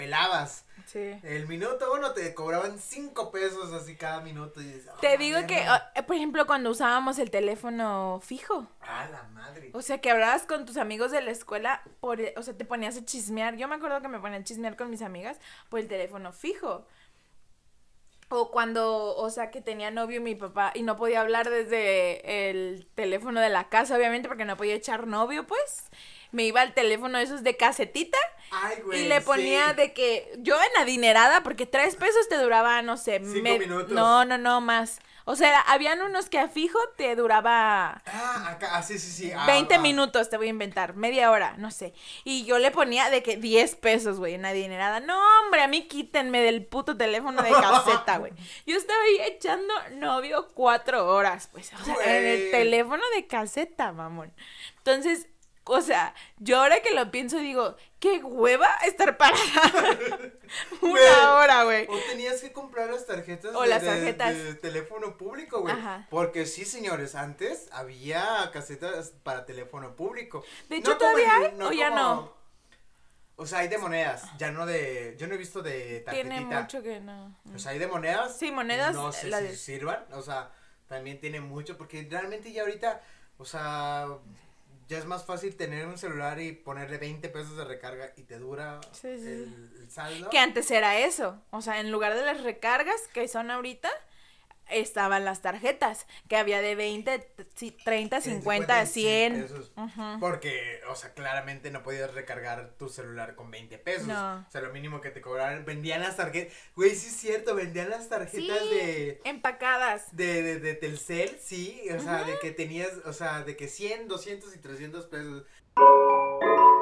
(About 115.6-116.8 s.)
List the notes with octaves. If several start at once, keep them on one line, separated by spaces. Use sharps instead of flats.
C#4 G#4 C#5 B5
A5
G#5
D#4 F#4 A4 E5
B5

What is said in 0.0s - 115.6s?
pelabas. Sí. El minuto uno te cobraban cinco pesos así cada minuto. Y dices, Te "Ah, digo que, mierda". ah, por ejemplo, cuando usábamos el teléfono fijo, Ah, la madre. o sea, que hablabas con tus amigos de la escuela, por, e- o sea, te ponías a chismear. Yo me acuerdo que me ponía a chismear con mis amigas por el teléfono fijo. O cuando, o sea, que tenía novio mi papá y no podía hablar desde el teléfono de la casa, obviamente, porque no podía echar novio, pues. Me iba al teléfono esos de casetita Ay, güey. y le ponía sí. de que yo en adinerada, porque tres pesos te duraba, no sé, Cinco me- minutos. no, no, no, más. O sea, habían unos que a fijo te duraba Ah, acá, ah, sí, sí, sí. ah, 20 ah. minutos, te voy a inventar, media hora, no sé. Y yo le ponía de que 10 pesos, güey, en adinerada. No, hombre, a mí quítenme del puto teléfono de caseta, güey. Yo estaba ahí echando novio cuatro horas, pues, o sea, en el teléfono de caseta, mamón. Entonces, o sea, yo ahora que lo pienso digo, qué hueva estar parada una hora, güey. O tenías que comprar las tarjetas, O de, las tarjetas. de teléfono público, güey. Ajá. Porque sí, señores, antes había casetas para teléfono público. De hecho, No ¿todavía hay o ya no? O sea, hay de monedas, ya no de. Yo no he visto de tarjetita. Tiene mucho que no. O sea, hay de monedas. Sí, monedas, No sé la si de- sirvan. O sea, también tiene mucho. Porque realmente ya ahorita. O sea. Ya es más fácil tener un celular y ponerle 20 pesos de recarga y te dura Sí, sí. el, el saldo. Que antes era eso. O sea, en lugar de las recargas que son ahorita, estaban las tarjetas. Que había de 20, t- sí, 30, 50, 100. pesos. Ujú. Porque, o sea, claramente no podías recargar tu celular con 20 pesos. No. O sea, lo mínimo que te cobraban. Vendían las tarjetas. Güey, sí es cierto, vendían las tarjetas Sí, de. empacadas. De, de, de Telcel, sí, o sea, de que tenías, o sea, de que 100, 200 y 300 pesos.